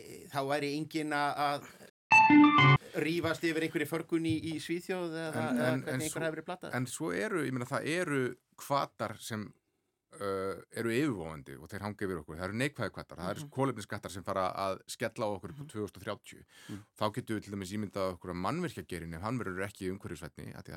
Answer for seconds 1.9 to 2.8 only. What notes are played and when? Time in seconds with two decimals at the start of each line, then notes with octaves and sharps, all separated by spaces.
2.12 A5
2.30 D4
2.44 D6
2.58 C#3 F#4 C6